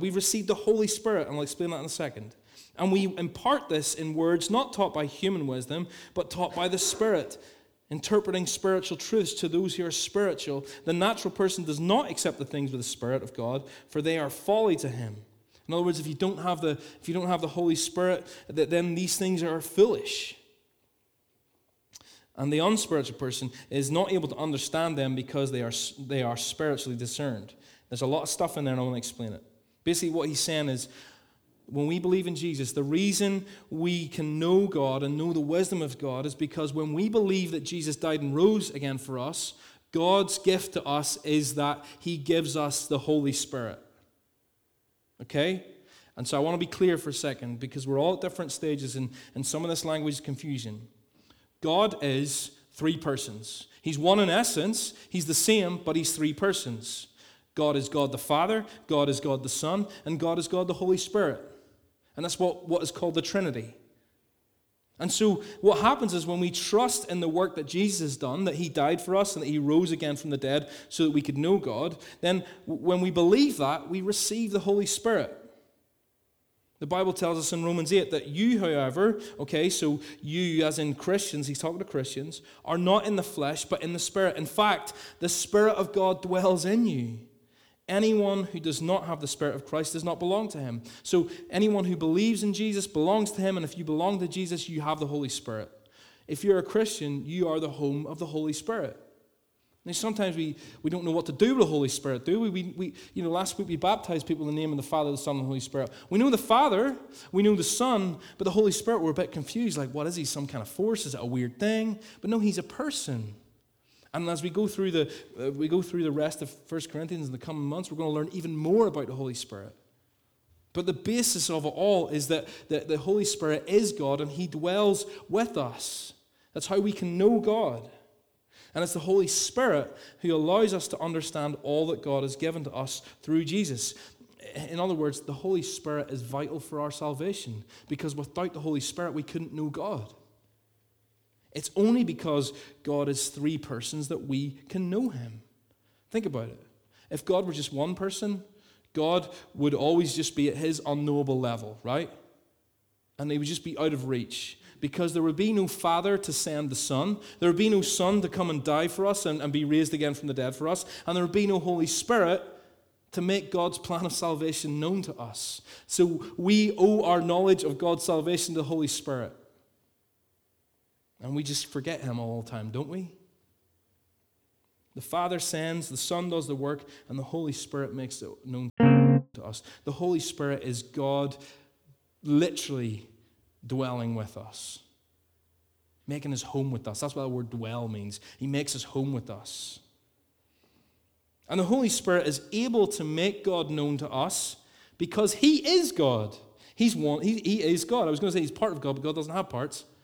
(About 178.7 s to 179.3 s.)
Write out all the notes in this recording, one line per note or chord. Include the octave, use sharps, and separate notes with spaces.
C#3 A#3 C4